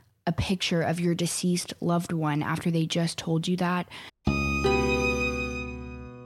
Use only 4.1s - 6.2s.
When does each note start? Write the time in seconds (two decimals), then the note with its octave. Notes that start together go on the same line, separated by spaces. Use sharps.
4.27 C#2 D#6
4.64 B2 G4 B5